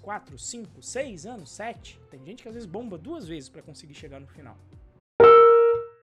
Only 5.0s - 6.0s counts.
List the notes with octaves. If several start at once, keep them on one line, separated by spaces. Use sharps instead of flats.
A#4 E6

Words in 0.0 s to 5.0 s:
4, 5, 6 anos, 7. Tem gente que às vezes bomba duas vezes para conseguir chegar no final.